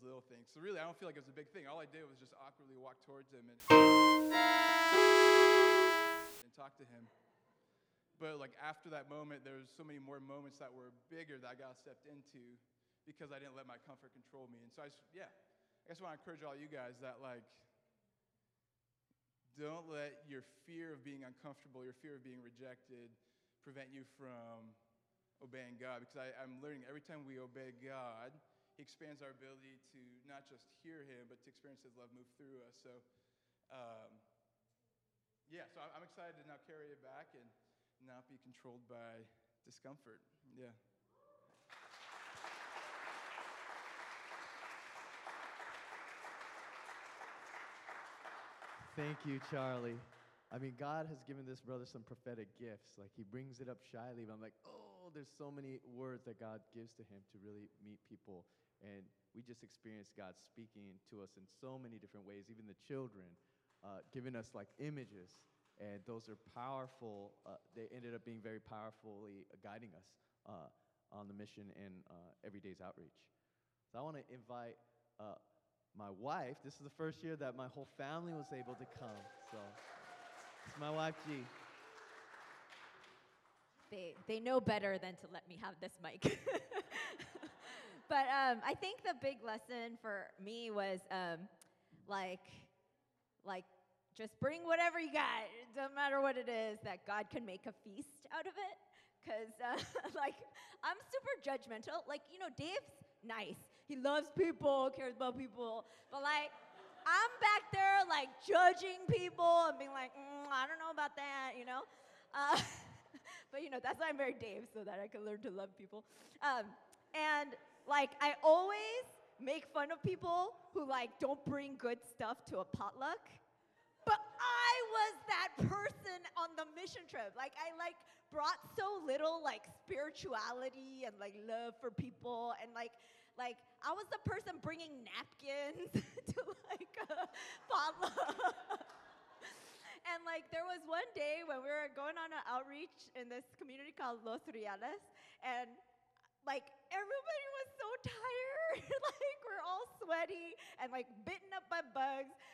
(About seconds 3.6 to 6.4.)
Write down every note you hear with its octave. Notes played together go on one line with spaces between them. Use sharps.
D#4 A#4 C5 C6
E4 F5 A#5
F#4 G#4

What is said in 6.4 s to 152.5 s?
and talk to him. But like after that moment, there was so many more moments that were bigger that I got stepped into because I didn't let my comfort control me. And so I, just, yeah, I just want to encourage all you guys that like, don't let your fear of being uncomfortable, your fear of being rejected, prevent you from obeying God. Because I, I'm learning every time we obey God, He expands our ability to not just hear Him, but to experience His love move through us. So, um, yeah, so I'm excited to now carry it back and not be controlled by discomfort. Yeah. Thank you, Charlie. I mean, God has given this brother some prophetic gifts. Like, he brings it up shyly, but I'm like, oh, there's so many words that God gives to him to really meet people. And we just experienced God speaking to us in so many different ways, even the children, uh, giving us like images. And those are powerful. Uh, they ended up being very powerfully guiding us uh, on the mission and uh, everyday's outreach. So I want to invite uh, my wife. This is the first year that my whole family was able to come. So it's my wife, G. They, they know better than to let me have this mic. but um, I think the big lesson for me was um, like, like just bring whatever you got. It doesn't matter what it is, that God can make a feast out of it. Because, uh, like, I'm super judgmental. Like, you know, Dave's nice. He loves people, cares about people. But like, I'm back there like judging people and being like, mm, I don't know about that, you know. Uh, but you know, that's why I married Dave so that I can learn to love people. Um, and like, I always make fun of people who like don't bring good stuff to a potluck. But I was that person on the mission trip. Like I like brought so little like spirituality and like love for people and like like I was the person bringing napkins to like a potluck. and like there was one day when we were going on an outreach in this community called Los Reales and like everybody was so tired like we're all sweaty and like bitten up by bugs